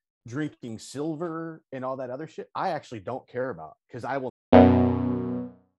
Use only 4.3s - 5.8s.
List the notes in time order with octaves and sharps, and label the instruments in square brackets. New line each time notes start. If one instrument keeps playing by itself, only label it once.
[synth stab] F#2 B2 [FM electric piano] B3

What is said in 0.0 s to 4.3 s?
drinking silver and all that other shit, I actually don't care about because I will